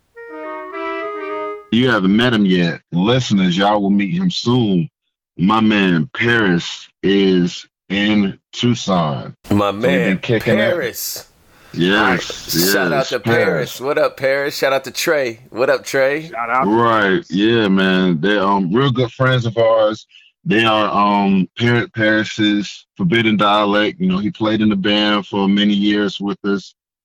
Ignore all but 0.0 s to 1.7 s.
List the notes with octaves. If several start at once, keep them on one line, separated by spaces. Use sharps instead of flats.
A#4
D#4
F#4
E4 G4
G#4
D#4
G4
G#4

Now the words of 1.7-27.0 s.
You haven't met him yet. Listeners, y'all will meet him soon. My man Paris is in Tucson. My man, kicking it. Paris. Yes, yes. Shout out to Paris. What up, Paris? Shout out to Trey. What up, Trey? shout out Right. Yeah, man. They're um real good friends of ours. They are um Parrot Paris's Forbidden Dialect. You know, he played in the band for many years with us.